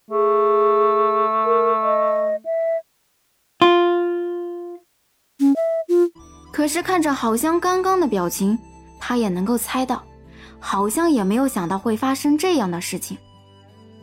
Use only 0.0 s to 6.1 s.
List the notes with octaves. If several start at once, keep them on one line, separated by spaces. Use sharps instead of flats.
A3 G#4
A#4
D#5
E5
F4
C#4
E5
F4